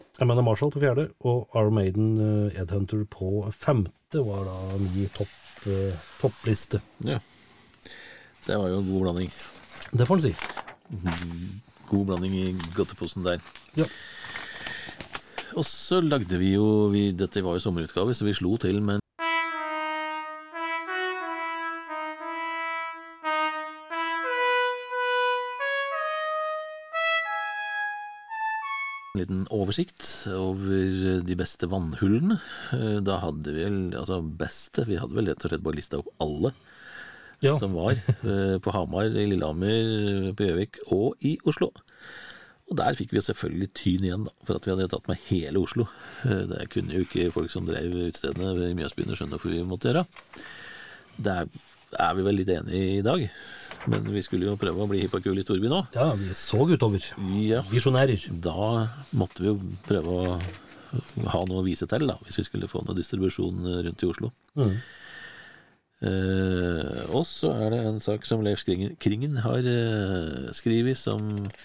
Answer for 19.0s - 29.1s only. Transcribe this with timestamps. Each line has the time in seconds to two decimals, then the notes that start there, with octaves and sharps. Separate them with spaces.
19.20 E4
19.53 D#4
20.54 E4
20.88 F#4
21.22 E4
21.89 D#4
22.22 E4
23.24 D#4
23.91 E4
24.25 B4
24.92 B4
25.60 C#5
25.94 D#5
26.94 E5
27.28 G#5
28.30 A5
28.63 C#6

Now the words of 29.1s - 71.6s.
en liten oversikt over de beste vannhullene. Eh, Da hadde vi vel Altså beste Vi hadde vel rett og slett bare lista opp alle Ja. som var eh, på Hamar, i Lillehammer, på Gjøvik og i Oslo. Og der fikk vi selvfølgelig tyn igjen, da, for at vi hadde tatt med hele Oslo. Eh, Det kunne jo ikke folk som drev utestedene i Mjøsbyen skjønne hvorfor vi måtte gjøre. Det er vi vel litt enige i dag, men vi skulle jo prøve å bli hipp og kul i Torby nå. ja, vi så utover. Ja, Visjonærer. da måtte vi jo prøve å ha noe å vise til, da, hvis vi skulle få noe distribusjon rundt i Oslo. Mm. Eh, og så er det en sak som Leif Kringen, har eh, skrevet, som